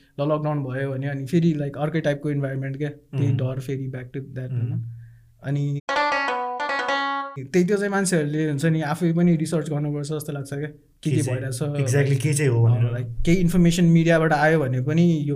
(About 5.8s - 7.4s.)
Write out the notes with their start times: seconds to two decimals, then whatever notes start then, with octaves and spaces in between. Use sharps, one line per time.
5.89 C#4
5.96 D4
6.12 C#4
6.28 B3
6.60 D4
6.69 C#4
6.79 B3
6.88 C#4